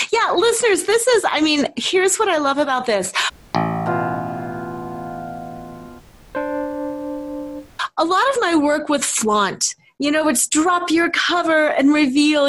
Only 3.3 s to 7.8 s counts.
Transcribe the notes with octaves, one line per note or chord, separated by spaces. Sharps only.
A1
B2 F4
D4 C5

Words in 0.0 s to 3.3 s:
Yeah listeners this is i mean here's what i love about this.